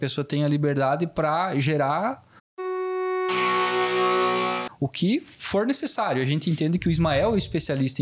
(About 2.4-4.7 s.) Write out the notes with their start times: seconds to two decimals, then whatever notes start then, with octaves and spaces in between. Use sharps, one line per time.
2.59 F#4
3.30 B2 F#3